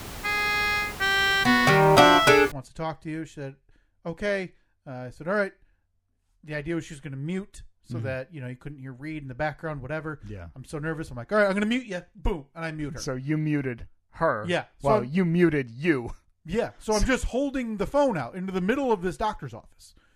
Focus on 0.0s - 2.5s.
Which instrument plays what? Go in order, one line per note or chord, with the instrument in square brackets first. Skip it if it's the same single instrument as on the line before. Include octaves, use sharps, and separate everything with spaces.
[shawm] G#4
G4
[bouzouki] B3 [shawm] F#4
[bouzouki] D#3 G3
[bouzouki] F3 D4 F#4 [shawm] E5
[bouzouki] D4 G#4 A4